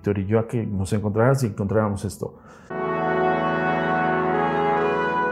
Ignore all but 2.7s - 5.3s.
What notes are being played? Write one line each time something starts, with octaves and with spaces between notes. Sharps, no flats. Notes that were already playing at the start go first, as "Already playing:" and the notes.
Already playing: E2 C#3 F#3 A3 F#4
G#4
B4